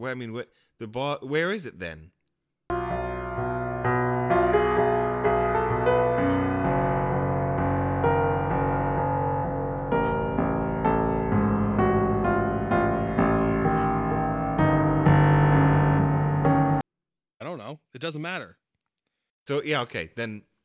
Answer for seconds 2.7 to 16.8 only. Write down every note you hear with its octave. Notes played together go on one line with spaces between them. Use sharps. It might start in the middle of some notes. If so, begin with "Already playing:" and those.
Already playing: B1 F4
B1
B2
B2
B1 F4
G#4
B1 G#4
B1 G#4
A4
B2
B4
F#2
F#1
F#1
F#1
D#3 A#4
F#1
F#1
F#1
A1 A#4
A1
A1 A4
G#2
A1 F#4
A1 F4
A1 F4
A1
D#3
D#3
G1 D#4
G1
F#2
G1
D#3 C#4